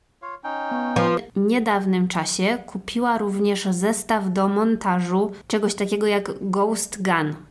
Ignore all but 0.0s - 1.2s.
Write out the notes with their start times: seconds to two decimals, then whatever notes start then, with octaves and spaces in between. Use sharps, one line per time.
0.22 F4 C#5 F5
0.44 C#4 D#4 G5
0.71 B3
0.96 F3 B4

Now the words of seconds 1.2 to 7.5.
niedawnym czasie kupiła również zestaw do montażu czegoś takiego jak Ghost Gun